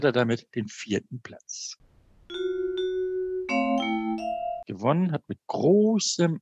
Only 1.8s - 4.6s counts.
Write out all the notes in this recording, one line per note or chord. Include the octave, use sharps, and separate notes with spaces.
F4 F#4
F#4
A3 C4 C#5 F5
A3 E4 G5
E5 F5